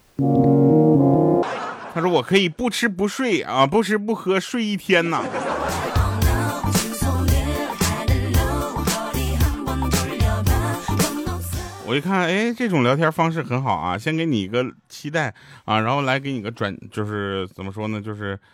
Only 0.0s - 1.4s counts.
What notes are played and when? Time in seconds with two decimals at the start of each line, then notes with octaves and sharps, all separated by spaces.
0.19 A#2 C#3 F#3 A#3 F4
0.35 C3
0.44 C#3
0.69 D#3
0.94 F#2 C#3 F3 C4 F4
1.14 D#3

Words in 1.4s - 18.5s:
他说：“我可以不吃不睡啊，不吃不喝睡一天呢。”我一看，哎，这种聊天方式很好啊，先给你一个期待啊，然后来给你个转，就是怎么说呢，就是